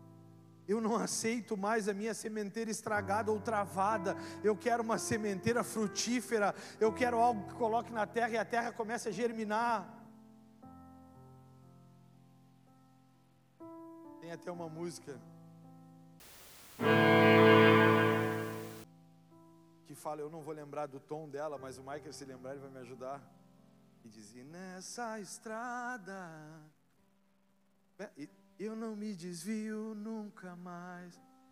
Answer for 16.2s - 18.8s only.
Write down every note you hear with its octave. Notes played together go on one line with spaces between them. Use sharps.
A2 D3 E3